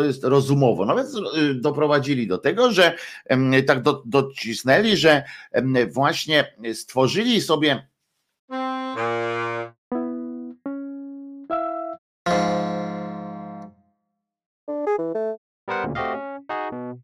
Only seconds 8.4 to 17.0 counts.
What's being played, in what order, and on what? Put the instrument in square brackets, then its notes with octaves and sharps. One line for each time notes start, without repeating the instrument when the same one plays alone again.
[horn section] C4
A#2
[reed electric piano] B3 E4
C#4
E4 E5 F5 E6
[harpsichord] G#2 F3
[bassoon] D4
G#4
E3
A3
[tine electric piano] G3 B3 A#4 C5 F#5
D2 A#2 C#3
A3 C4 F#4 G4 D#5 F5
C#4
D#4 F#4 G#4
B2